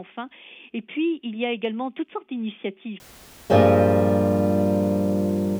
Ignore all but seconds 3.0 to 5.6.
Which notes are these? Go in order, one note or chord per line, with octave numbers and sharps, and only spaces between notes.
G2 A#2 F3 G3 G#3